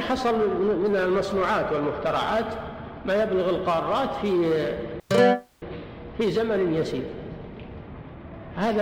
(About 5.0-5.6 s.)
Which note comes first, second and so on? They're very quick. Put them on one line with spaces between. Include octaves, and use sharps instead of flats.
G3 A#3 B3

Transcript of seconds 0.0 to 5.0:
حصل من المصنوعات والمخترعات ما يبلغ القارات في